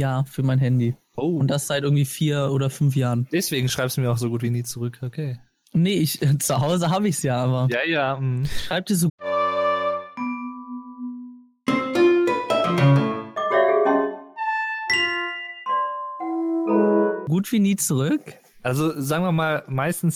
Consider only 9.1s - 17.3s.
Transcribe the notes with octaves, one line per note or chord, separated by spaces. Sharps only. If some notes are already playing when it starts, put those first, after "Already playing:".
F#2 D5
B3
C4
F4
B4
E5
F3
C#3
A2
D#5 D6
F#4 G4 C#5 D5 E5 F5
G4 G#4
C#4 D#5 A5 C6
A5
F4 B6 F7
D5 C6
E4 F#5
F#3 G#3 A4 B4 A#5